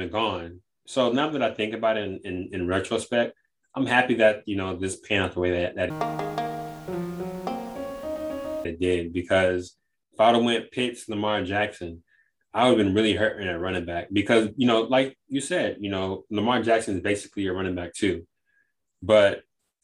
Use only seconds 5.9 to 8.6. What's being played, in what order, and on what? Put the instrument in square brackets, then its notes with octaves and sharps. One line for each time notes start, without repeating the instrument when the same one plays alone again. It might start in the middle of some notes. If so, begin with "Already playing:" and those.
Already playing: [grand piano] D#3
[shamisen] A#3
G#3
A#3
[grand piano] F#3
F3
F#3
[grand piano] A#3 [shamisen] C4
[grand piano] C#4
D#4
D#4
C#4
D#4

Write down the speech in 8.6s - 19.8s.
it did because if I would have went Pitts, Lamar Jackson, I would have been really hurting at running back because you know, like you said, you know, Lamar Jackson is basically a running back too, but